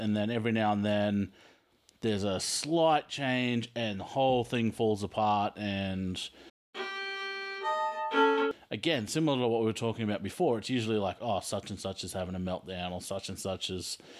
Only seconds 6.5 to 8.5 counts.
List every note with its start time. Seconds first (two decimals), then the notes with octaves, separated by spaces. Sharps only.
6.75 G4
7.63 D#5 A5
8.11 C#4 A4